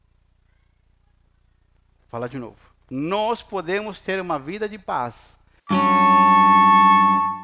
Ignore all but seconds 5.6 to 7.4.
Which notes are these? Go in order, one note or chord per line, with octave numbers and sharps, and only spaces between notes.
G2 F#3 C#4 A5 C#6